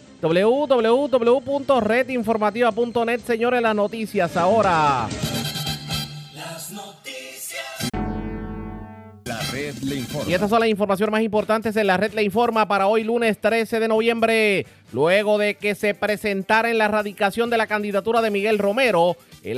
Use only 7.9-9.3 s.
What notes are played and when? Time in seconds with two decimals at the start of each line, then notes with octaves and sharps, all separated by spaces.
7.93 F1 E2 G2 D3 G#3 A3 F#5